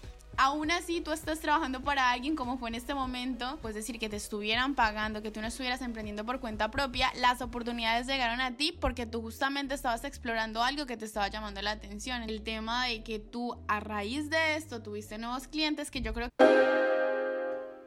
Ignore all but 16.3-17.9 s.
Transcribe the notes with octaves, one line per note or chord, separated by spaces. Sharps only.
C4 D#4 F4 G4 G#4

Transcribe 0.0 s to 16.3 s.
aún así tú estás trabajando para alguien como fue en este momento, pues decir que te estuvieran pagando, que tú no estuvieras emprendiendo por cuenta propia, las oportunidades llegaron a ti porque tú justamente estabas explorando algo que te estaba llamando la atención. El tema de que tú a raíz de esto tuviste nuevos clientes, que yo creo